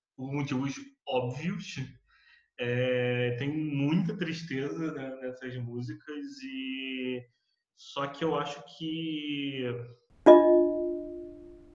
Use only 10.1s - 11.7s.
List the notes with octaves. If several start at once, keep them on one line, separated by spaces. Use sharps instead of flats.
D4 F4 D#5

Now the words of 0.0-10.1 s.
por motivos óbvios. É, tem muita tristeza né, nessas músicas, e só que eu acho que